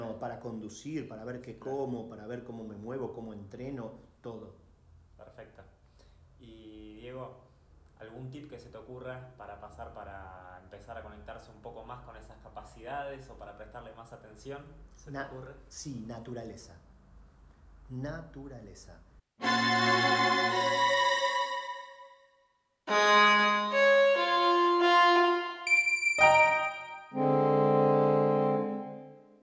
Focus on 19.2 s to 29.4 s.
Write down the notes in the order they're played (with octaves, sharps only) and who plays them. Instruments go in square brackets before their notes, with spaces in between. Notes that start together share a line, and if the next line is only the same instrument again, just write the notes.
[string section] A#2 C#4 F#4 C6 A6
C#5 B5 A#6
[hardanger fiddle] G#3 D#6
C#5
F4
F4
[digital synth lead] D7
[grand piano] D#5 G5 A#5
[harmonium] D3 G#3 C4